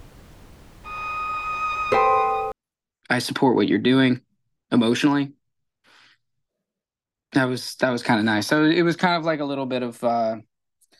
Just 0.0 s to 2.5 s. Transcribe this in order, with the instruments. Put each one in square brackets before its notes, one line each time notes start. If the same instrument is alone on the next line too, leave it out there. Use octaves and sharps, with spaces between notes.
[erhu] D#6
[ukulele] A4 B4 G5 [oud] C5